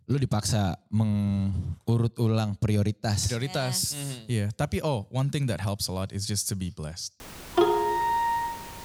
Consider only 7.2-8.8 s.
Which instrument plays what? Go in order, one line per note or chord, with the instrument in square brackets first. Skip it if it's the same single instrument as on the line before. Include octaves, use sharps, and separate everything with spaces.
[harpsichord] F4 G#4 [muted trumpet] A#5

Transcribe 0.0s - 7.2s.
Lu dipaksa mengurut ulang prioritas. Prioritas. Iya, tapi oh, one thing that helps a lot is just to be blessed.